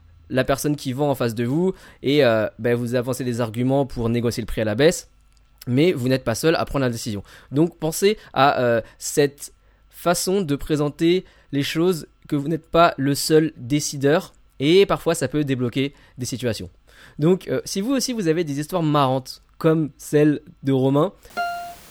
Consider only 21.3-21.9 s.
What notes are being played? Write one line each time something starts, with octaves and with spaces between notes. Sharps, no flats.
F5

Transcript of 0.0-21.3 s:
la personne qui vend en face de vous et euh, ben, vous avancez des arguments pour négocier le prix à la baisse mais vous n'êtes pas seul à prendre la décision. Donc pensez à euh, cette façon de présenter les choses que vous n'êtes pas le seul décideur et parfois ça peut débloquer des situations. Donc euh, si vous aussi vous avez des histoires marrantes comme celle de Romain